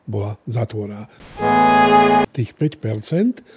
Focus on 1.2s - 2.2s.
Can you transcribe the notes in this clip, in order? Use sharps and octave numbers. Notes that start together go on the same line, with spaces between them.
A2 E3 G#3 B3 G#4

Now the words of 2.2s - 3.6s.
Tých 5%,